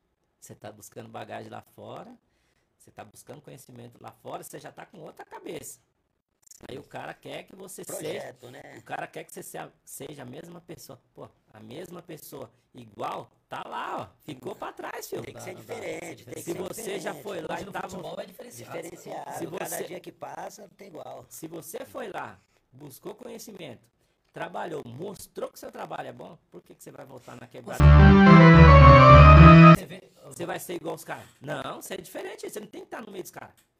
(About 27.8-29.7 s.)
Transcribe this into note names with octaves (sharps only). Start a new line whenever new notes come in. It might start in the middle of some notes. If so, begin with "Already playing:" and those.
Already playing: D2
G3
E3 C5
B4
D2 B4
C#5
C3 C#5
D5
D2
D#5
E3 D#5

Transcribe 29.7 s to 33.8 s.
Você vê- Você vai ser igual os caras? Não, você é diferente, você não tem que estar no meio dos caras.